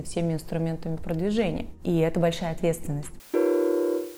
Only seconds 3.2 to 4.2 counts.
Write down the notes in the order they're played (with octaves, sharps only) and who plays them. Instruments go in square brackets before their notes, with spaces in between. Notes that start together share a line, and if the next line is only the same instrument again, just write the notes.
[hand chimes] D#4 F4 G4 A#4 B4 C#5